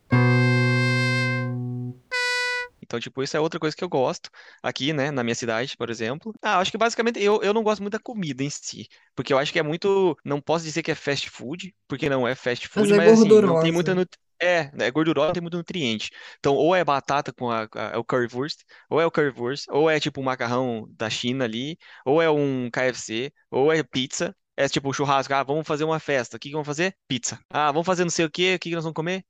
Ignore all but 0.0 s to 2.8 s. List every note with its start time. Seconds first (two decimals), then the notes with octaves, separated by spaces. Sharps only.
0.12 B2 C5
2.13 B4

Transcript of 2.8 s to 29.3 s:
Então, tipo, isso é outra coisa que eu gosto aqui, né, na minha cidade, por exemplo. Ah, acho que basicamente eu, eu não gosto muito da comida em si, porque eu acho que é muito, não posso dizer que é fast food, porque não é fast Mas food, é mas assim, não tem muita gordurosa. nut- é, é gordurosa, não tem muito nutriente. Então, ou é batata com a, a- é o currywurst, ou é o currywurst, ou é tipo um macarrão da China ali, ou é um KFC, ou é pizza. É tipo churrasco, ah, vamos fazer uma festa. O que que vamos fazer? Pizza. Ah, vamos fazer não sei o quê, o que que nós vamos comer?